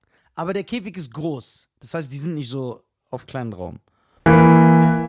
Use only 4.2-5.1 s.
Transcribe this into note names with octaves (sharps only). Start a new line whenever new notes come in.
E3 A#3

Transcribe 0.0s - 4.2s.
Aber der Käfig ist groß. Das heißt, die sind nicht so auf kleinen Raum.